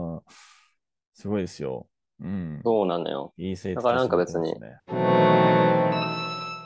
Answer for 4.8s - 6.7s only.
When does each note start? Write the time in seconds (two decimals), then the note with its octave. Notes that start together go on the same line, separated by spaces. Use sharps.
4.93 B2 D#3 E3 F#3 A3 C4
5.95 E6